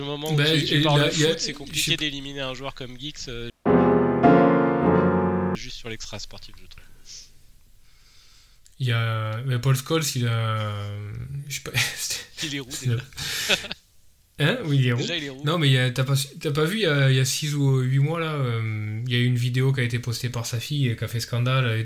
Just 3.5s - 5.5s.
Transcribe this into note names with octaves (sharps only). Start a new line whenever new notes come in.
E2 C3 F3 G#3 B3
D3 F3 A#3 C#4 F4
F#2 D3 F3 A#3